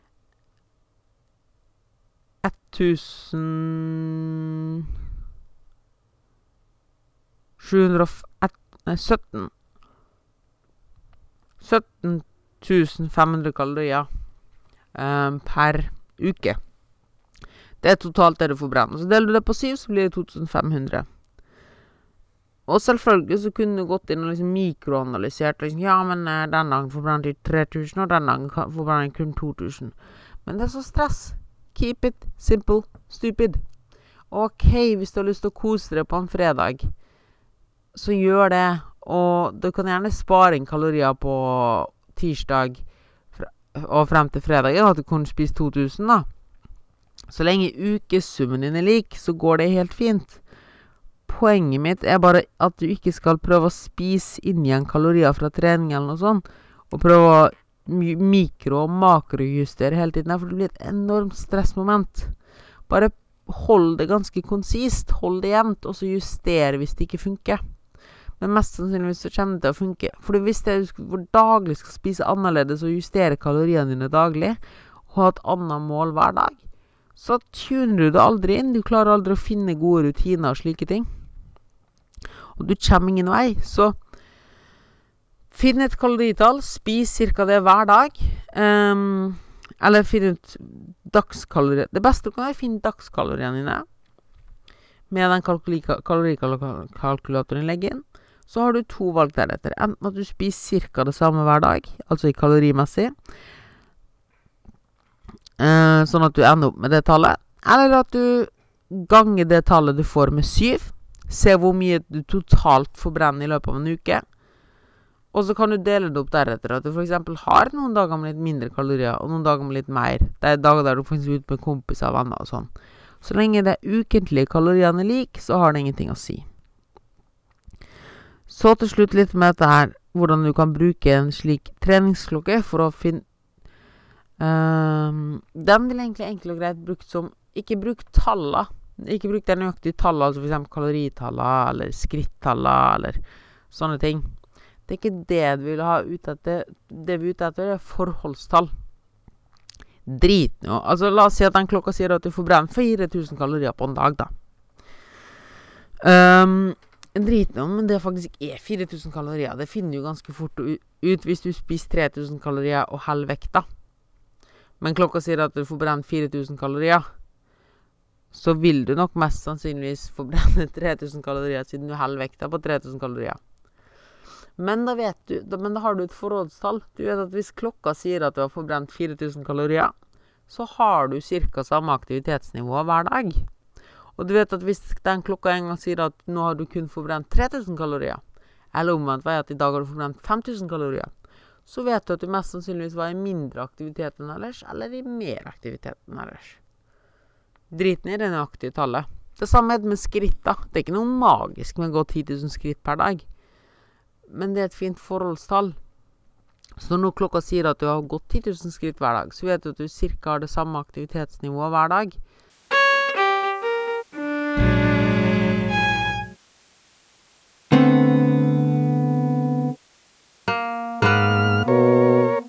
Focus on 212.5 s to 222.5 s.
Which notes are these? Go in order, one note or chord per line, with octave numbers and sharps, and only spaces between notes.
C#5
G4
A#4
D4
A#1 G#2 F#3 G#3
G#5
D3 A3 B3 C4
A#3
G#2 A#3 B3 B4 F6
B2 A#4 C#5